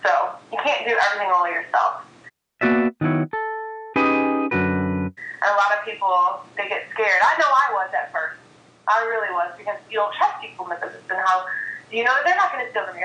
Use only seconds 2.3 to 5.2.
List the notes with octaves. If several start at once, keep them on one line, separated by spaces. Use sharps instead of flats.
A#3 B3 F#4 D5 E5
D#3 F#3 B3 E4 C#5
A4
C#4 D#4 G4 G#4 B4 D#5
F#2 B2 D3 F#4 B4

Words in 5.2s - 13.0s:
And a lot of people, they get scared. I know I was at first. I really was because you don't trust people the business and how do you know that they're not going to steal from you?